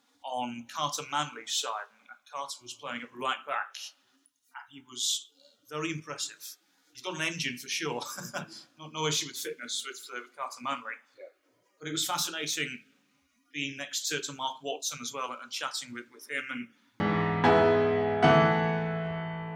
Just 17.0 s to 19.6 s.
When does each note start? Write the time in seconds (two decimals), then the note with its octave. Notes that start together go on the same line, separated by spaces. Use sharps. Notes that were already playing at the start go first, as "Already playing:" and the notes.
Already playing: G#2 E3 B3 D4
17.44 G#2 G#3 B3 E4 G#5
18.22 E3 A3 E4 F#5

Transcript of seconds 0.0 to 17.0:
on Carter Manley's side, Carter was playing at right back, and he was very impressive. He's got an engine for sure. no, no issue with fitness with, uh, with Carter Manley. Yeah. But it was fascinating being next to, to Mark Watson as well and, chatting with, with him and,